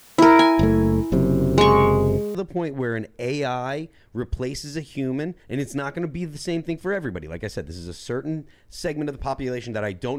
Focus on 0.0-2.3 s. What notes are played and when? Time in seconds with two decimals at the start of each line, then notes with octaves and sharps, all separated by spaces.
0.18 E4 A#4
0.39 G#5
0.59 F#1 A3
1.12 F#1 F#2 C3
1.58 G#3 C#6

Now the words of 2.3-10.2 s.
the point where an AI replaces a human, and it's not going to be the same thing for everybody. Like I said, this is a certain segment of the population that I don't